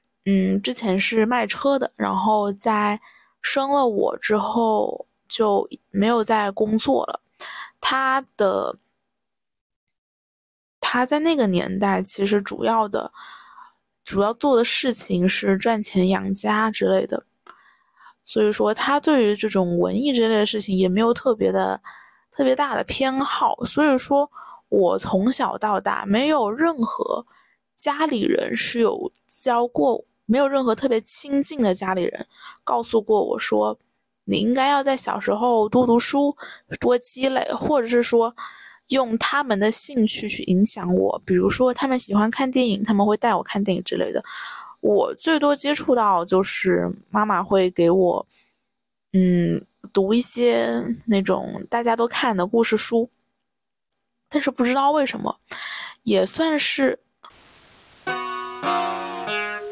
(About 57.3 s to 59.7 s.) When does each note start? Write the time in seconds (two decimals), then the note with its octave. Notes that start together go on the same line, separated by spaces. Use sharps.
58.07 B3 F#4
58.63 F#2 F4
59.27 G#3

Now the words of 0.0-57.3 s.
嗯，之前是卖车的，然后在生了我之后就没有再工作了。他的，他在那个年代其实主要的。主要做的事情是赚钱养家之类的，所以说他对于这种文艺之类的事情也没有特别的、特别大的偏好。所以说我从小到大没有任何家里人是有教过，没有任何特别亲近的家里人告诉过我说，你应该要在小时候多读书、多积累，或者是说。用他们的兴趣去影响我，比如说他们喜欢看电影，他们会带我看电影之类的。我最多接触到就是妈妈会给我，嗯，读一些那种大家都看的故事书。但是不知道为什么，也算是，